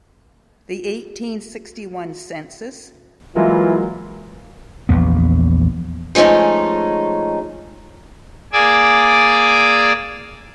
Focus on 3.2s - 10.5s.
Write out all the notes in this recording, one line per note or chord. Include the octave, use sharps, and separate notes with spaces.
E3 F#3 G#3 A#3 E4 F4
A#1 E2 B3
F3 G#3 A3 C#4 D#4
A#3 G#4 D5 G#5 D6 E6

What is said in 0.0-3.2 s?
The 1861 census